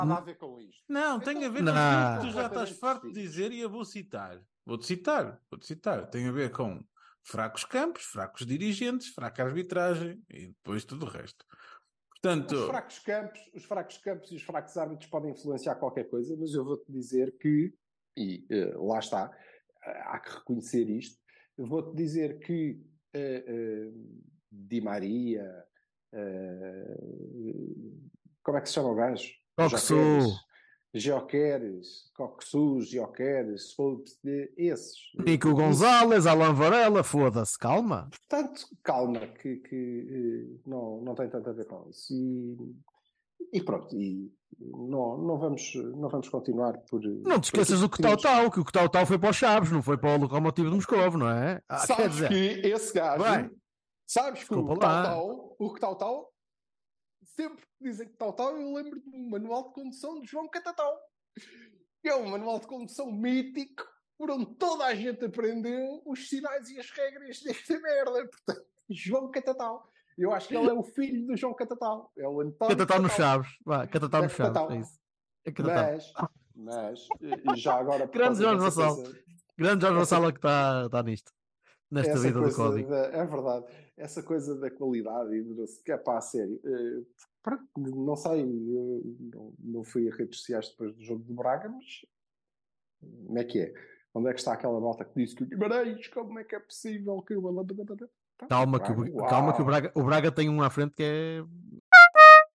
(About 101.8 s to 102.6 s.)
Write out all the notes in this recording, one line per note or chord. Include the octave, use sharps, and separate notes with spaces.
F#5
F5
D#5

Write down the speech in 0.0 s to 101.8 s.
nada a ver com isto. Não, tem a ver Não. com aquilo que tu já estás farto de dizer e eu vou citar. Vou-te citar, vou-te citar. Tem a ver com fracos campos, fracos dirigentes, fraca arbitragem e depois tudo o resto. Portanto, Os fracos campos, os fracos campos e os fracos árbitros podem influenciar qualquer coisa, mas eu vou-te dizer que, e eh, lá está, há que reconhecer isto, vou-te dizer que eh, eh, Di Maria, eh, como é que se chama o gajo? Coxu. Geoqueres, Coxu, Geoqueres, Fopes, de- esses. Nico Gonzalez, Alan Varela, foda-se, calma. Portanto, calma, que, que não, não tem tanto a ver com isso. E, e pronto, e não, não, vamos, não vamos continuar por. Não te esqueças do que tal tal, que o que tal tal foi para os Chaves, não foi para o Locomotivo de Moscovo, não é? Ah, Sabes dizer, que esse gajo, Vai. sabes que o Desculpa tal o que tal tal, sempre que dizem que tal tal, eu lembro do manual de condução de João Catatal. Que é um manual de condução mítico por onde toda a gente aprendeu os sinais e as regras desta merda. Portanto, João Catatal. Eu acho que ele é o filho do João Catatal. É o António Catatal Catatal. Chaves, vá, Catatal nos É Chaves, é isso. É. Mas, mas, e já agora... Grande Jorge Vassal. coisa- Grande Jorge Essa- Vassala que está tá nisto, nesta essa vida do código. da- é verdade. Essa coisa da qualidade e do que é para a sério. eh, não sei, não, não fui a redes sociais depois do jogo de Braga, mas como é que é? Onde é que está aquela malta que disse que o Guimarães, como é que é possível que o Calma que, o, calma que o, Braga, o Braga tem um à frente que é